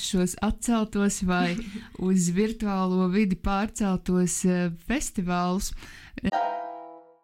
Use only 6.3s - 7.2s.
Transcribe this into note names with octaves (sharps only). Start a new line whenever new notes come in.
E3 A4 F5 G5 A#5